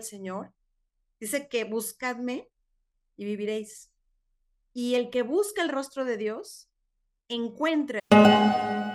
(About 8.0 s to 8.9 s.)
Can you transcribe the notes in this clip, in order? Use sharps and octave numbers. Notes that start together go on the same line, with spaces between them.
G#3
F#5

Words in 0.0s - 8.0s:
Señor, dice que buscadme y viviréis. Y el que busca el rostro de Dios, encuentra